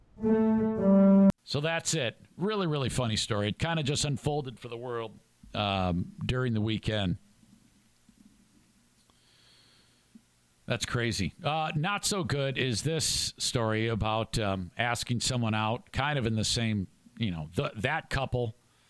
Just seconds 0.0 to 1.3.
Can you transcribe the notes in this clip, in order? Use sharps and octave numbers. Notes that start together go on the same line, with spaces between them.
A3
G3